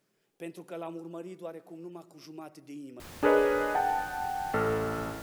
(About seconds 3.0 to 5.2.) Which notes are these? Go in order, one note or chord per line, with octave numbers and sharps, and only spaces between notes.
D4 G#4 A#4 B4 C#5 D#5
F#5 G5 A5
A1 A4 F6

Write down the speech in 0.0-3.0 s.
Pentru că l-am urmărit oarecum numai cu jumătate de inimă.